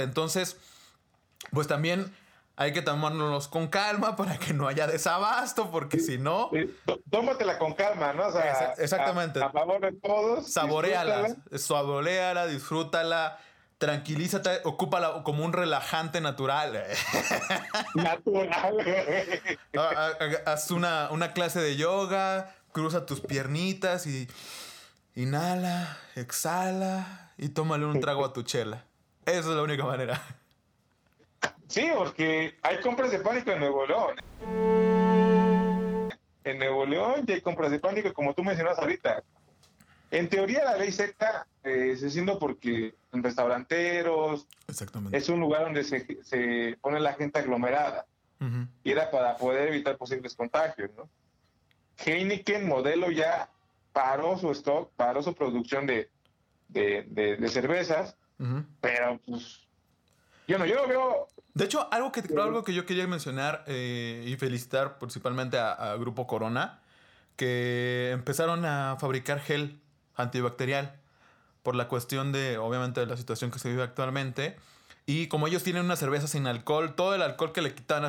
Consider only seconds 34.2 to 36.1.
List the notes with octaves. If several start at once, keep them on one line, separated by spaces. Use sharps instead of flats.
F#3 A3 A4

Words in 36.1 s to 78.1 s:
¿eh? En Nuevo León ya hay compras de pánico, como tú mencionas ahorita. En teoría la ley seca eh, se siendo porque en restauranteros Exactamente. es un lugar donde se, se pone la gente aglomerada y era para poder evitar posibles contagios, ¿no? Heineken modelo ya paró su stock, paró su producción de, de, de, cervezas, pero pues yo no, yo lo veo. De hecho, algo que, algo que yo quería mencionar eh, y felicitar principalmente a, Grupo Corona, que empezaron a fabricar gel antibacterial por la cuestión de, obviamente, de la situación que se vive actualmente. Y como ellos tienen una cerveza sin alcohol, todo el alcohol que le quitan a